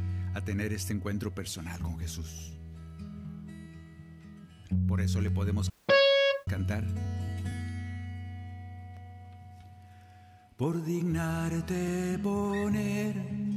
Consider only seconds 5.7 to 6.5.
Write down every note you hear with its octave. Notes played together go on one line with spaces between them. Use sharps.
C#5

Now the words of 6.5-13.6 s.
cantar. Por dignarte poner